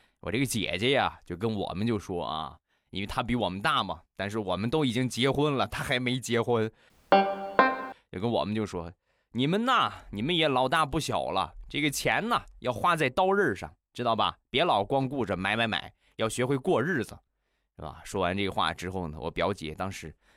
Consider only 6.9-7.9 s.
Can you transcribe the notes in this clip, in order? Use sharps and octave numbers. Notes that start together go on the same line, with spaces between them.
G3
C4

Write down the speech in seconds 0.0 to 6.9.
我这个姐姐呀，就跟我们就说啊，因为她比我们大嘛，但是我们都已经结婚了，她还没结婚，